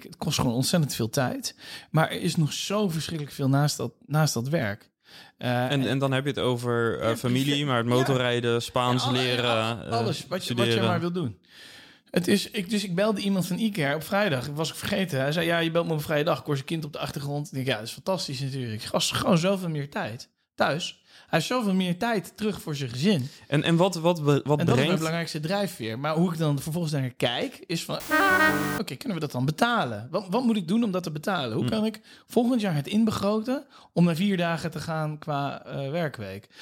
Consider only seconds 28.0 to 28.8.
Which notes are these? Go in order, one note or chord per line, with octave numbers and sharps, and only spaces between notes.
D4 D#4
G4
G2 F#4
D#4
D3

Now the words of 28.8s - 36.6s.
oké, kunnen we dat dan betalen? Wat, wat moet ik doen om dat te betalen? Hoe kan ik volgend jaar het inbegroten... om naar vier dagen te gaan qua eh, werkweek?